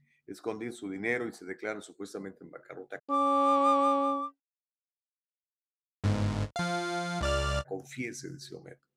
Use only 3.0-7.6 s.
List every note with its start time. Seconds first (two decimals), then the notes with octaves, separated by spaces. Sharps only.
3.10 C#4 D6
6.04 G1 G#2
6.56 F3 F5
7.21 C#2 D5 F6